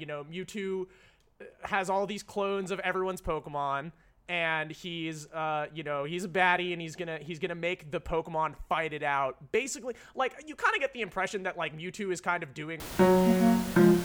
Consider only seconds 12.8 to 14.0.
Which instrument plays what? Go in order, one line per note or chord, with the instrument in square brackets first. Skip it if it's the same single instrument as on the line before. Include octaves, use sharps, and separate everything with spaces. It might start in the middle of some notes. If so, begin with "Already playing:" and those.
[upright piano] F#3 [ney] F#4
[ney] A#3
A#3
[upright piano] F3 [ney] G#3